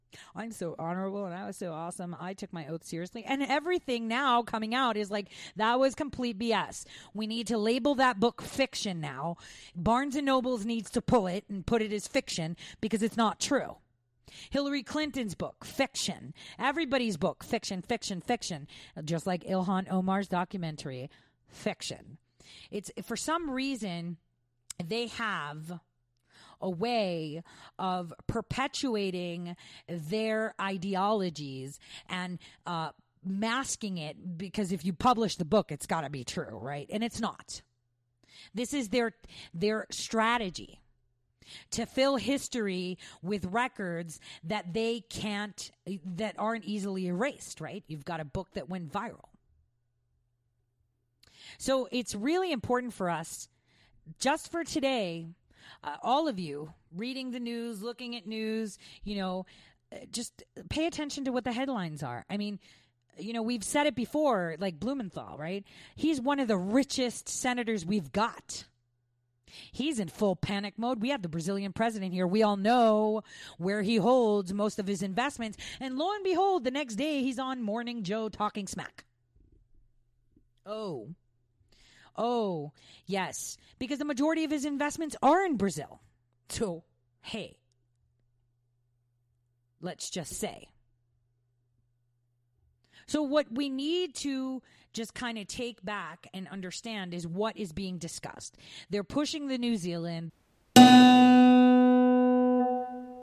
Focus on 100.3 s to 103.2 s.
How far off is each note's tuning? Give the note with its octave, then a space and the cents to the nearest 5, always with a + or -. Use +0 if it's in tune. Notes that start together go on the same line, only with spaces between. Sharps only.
B3 +25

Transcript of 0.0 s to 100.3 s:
I'm so honorable and I was so awesome. I took my oath seriously. And everything now coming out is like, that was complete BS. We need to label that book fiction now. Barnes and Nobles needs to pull it and put it as fiction because it's not true. Hillary Clinton's book, fiction. Everybody's book, fiction, fiction, fiction. Just like Ilhan Omar's documentary, fiction. It's for some reason they have a way of perpetuating their ideologies and uh, masking it because if you publish the book, it's got to be true, right? And it's not. This is their their strategy to fill history with records that they can't that aren't easily erased, right? You've got a book that went viral. So it's really important for us just for today uh, all of you reading the news, looking at news, you know, uh, just pay attention to what the headlines are. I mean, you know, we've said it before, like Blumenthal, right? He's one of the richest senators we've got. He's in full panic mode. We have the Brazilian president here. We all know where he holds most of his investments. And lo and behold, the next day he's on Morning Joe talking smack. Oh, Oh, yes, because the majority of his investments are in Brazil. So, hey, let's just say. So, what we need to just kind of take back and understand is what is being discussed. They're pushing the New Zealand.